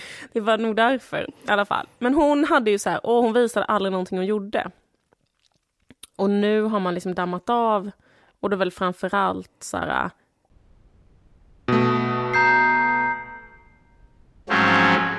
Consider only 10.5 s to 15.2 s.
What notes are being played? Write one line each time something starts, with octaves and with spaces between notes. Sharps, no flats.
B2 A3
A#5 G6 C7
G#2 F3 F#3 A3 C4 C#4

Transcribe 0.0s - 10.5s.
Det var nog därför i alla fall. Men hon hade ju så här, och hon visade aldrig någonting hon gjorde. Och nu har man liksom dammat av, och det är väl framförallt så här